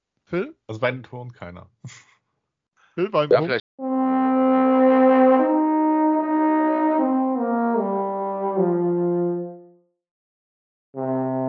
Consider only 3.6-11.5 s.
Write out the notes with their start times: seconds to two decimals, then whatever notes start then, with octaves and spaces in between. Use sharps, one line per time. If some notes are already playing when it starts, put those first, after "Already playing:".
3.80 C4
5.39 D#4
6.19 D#4
6.99 C4
7.38 A#3
7.78 G3
8.57 F3
10.96 C3